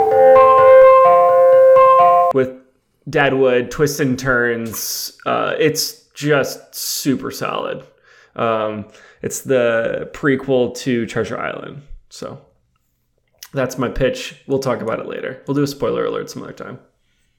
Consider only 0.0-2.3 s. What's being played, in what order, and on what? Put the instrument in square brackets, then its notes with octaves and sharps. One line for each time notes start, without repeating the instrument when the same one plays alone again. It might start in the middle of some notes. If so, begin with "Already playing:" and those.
Already playing: [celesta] A4 G5
C5
C6
C5
C6
F5
C5
C5
C6
F5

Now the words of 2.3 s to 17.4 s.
with Deadwood, twists and turns. Uh, it's just super solid. Um, it's the prequel to Treasure Island. So that's my pitch. We'll talk about it later. We'll do a spoiler alert some other time.